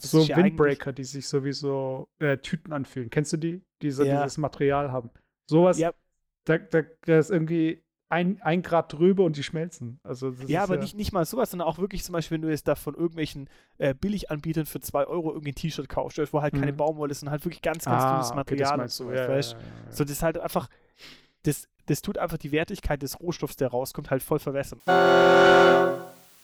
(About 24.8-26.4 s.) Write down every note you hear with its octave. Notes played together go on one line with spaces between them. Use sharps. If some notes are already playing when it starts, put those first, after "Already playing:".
C3 F3 C#5 F#5